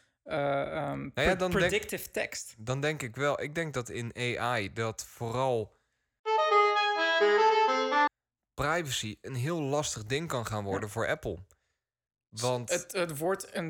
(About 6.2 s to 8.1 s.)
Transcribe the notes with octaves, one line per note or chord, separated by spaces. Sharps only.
A4
D#5
G#4
G#5
E4
G#3
A4
A4
C4
D4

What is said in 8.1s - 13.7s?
privacy een heel lastig ding kan gaan worden voor Apple. Want Het, het wordt